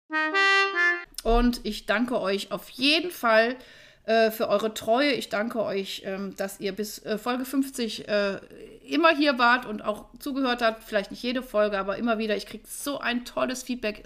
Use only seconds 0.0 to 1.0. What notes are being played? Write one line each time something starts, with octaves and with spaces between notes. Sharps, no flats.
D#4
G4
F4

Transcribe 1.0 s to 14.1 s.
Und ich danke euch auf jeden Fall äh, für eure Treue. Ich danke euch, ähm, dass ihr bis äh, Folge 50 äh, immer hier wart und auch zugehört habt. Vielleicht nicht jede Folge, aber immer wieder. Ich kriege so ein tolles Feedback.